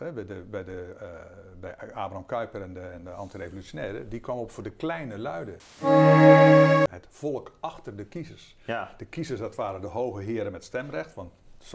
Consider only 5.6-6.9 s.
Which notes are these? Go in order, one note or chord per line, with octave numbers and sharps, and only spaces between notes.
D#3 C#4 C#5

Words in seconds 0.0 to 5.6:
Hè. Bij, de, bij, de, uh, bij Abraham Kuyper en de, en de antirevolutionairen, die kwam op voor de kleine luiden.